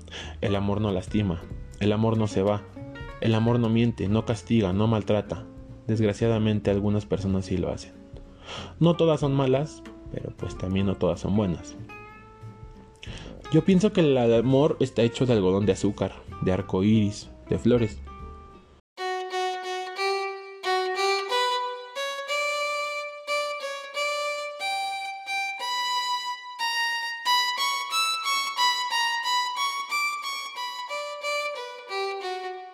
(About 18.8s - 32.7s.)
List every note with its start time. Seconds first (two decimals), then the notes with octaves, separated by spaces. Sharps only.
18.98 F#4
19.31 F#4
19.64 F#4
19.97 G4
20.63 F#4
20.96 G4
21.30 B4
21.96 C#5
22.29 D5
23.28 D5
23.61 C#5
23.94 D5
24.60 G5
25.27 G5
25.60 B5
26.59 A#5
27.25 B5
27.58 C#6
27.91 E6
28.24 C#6
28.58 B5
28.91 A#5
29.24 B5
29.57 C#6
29.90 D6
30.23 C#6
30.56 B5
30.90 D5
31.22 D5
31.56 B4
31.88 G4
32.22 F#4